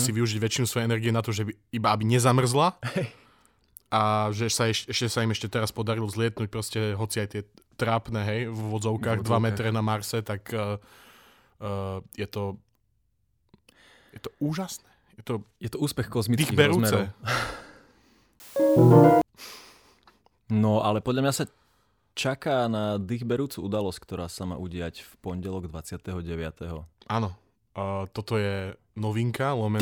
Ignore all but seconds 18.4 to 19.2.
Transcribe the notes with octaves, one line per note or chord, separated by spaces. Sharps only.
D#4 C#5
B2 E3
D#3 D4 F4 A#4
D#4 A#4 B4 F5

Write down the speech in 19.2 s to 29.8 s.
No, ale podľa mňa sa čaká na dýchberúcu udalosť, ktorá sa má udiať v pondelok 29. Áno. Uh, toto je novinka, lomeno...